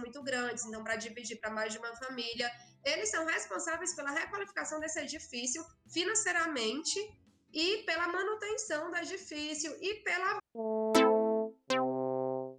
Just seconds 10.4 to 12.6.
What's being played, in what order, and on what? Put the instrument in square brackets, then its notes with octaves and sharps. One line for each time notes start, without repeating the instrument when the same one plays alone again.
[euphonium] A3
[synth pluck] C4 E4 A4
[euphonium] C3 [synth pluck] C4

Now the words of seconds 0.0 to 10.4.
muito grandes, então para dividir para mais de uma família, eles são responsáveis pela requalificação desse edifício financeiramente e pela manutenção do edifício e pela